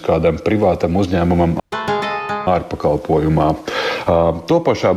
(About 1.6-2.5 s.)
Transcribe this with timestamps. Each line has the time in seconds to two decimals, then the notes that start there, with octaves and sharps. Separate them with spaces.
1.72 A3 B4 C5
1.88 G#3 G#4 F5
2.02 A4 D#5
2.29 G#3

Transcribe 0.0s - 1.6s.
kādam privātam uzņēmumam